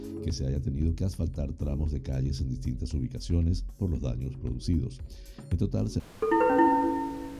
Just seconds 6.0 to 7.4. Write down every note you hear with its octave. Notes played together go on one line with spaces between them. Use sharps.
A4
E4
B4
C#4
E4